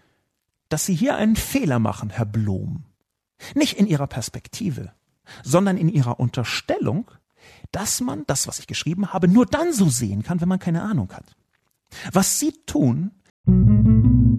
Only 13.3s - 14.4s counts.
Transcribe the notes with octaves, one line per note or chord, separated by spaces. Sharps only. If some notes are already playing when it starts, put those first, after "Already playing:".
B1 F#3
A2 G#3
B1
A3
A2
B1 B3
A2